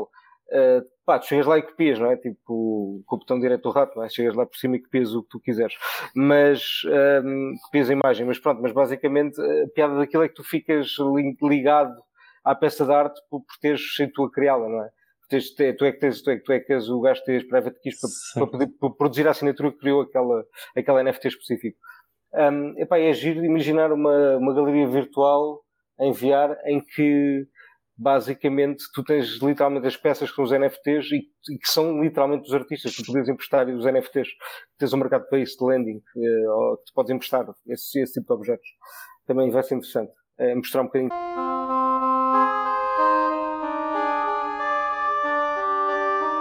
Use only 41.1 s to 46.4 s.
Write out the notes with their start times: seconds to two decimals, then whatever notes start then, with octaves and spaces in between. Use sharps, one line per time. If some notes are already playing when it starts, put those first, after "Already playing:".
Already playing: F4
41.36 C4
41.68 C4
42.01 C4
42.33 G#4
42.65 C5
42.98 D#4
43.30 D#4
43.62 D4
43.94 G#4
44.27 G#4
44.59 D5
44.92 D5
45.24 D4
45.56 G4
45.88 D5
46.21 D#4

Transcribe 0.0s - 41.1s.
uh, pá, tu chegas lá e copias, não é? Tipo, com o botão direto do rato, não é? Chegas lá por cima e copias o que tu quiseres. Mas, um, copias a imagem, mas pronto, mas basicamente a piada daquilo é que tu ficas ligado à peça de arte por, por teres sido tu a criá-la, não é? Tens, tu, é que tens, tu, é, tu é que és o gajo que tens private keys para, para, poder, para produzir a assinatura que criou aquela, aquela NFT específico. Um, epá, é giro imaginar uma, uma galeria virtual em VR em que basicamente tu tens literalmente as peças que são os NFTs e, e que são literalmente os artistas. Tu podes emprestar os NFTs, tens um mercado para isso de lending, eh, ou tu podes emprestar esse, esse tipo de objetos. Também vai ser interessante. É mostrar um bocadinho